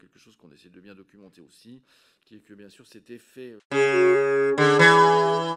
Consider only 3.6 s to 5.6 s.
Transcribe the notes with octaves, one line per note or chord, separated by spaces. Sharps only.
C#3 G#4
F#4
G#4
D3 G#4
E3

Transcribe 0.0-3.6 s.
quelque chose qu'on essaie de bien documenter aussi, qui est que bien sûr cet effet